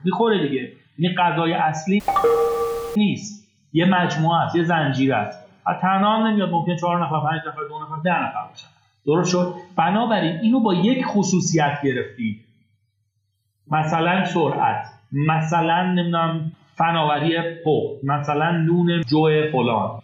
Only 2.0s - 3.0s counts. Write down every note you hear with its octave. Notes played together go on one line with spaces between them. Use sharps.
G5
D6
A#4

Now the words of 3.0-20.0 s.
نیست. یه مجموعه است یه زنجیره است. از تنها نمیاد ممکن چهار نفر پنج نفر دو نفر ده نفر باشن. درست شد؟ بنابراین اینو با یک خصوصیت گرفتید مثلا سرعت مثلا نمی‌دونم فناوری پو مثلا نون جو فلان.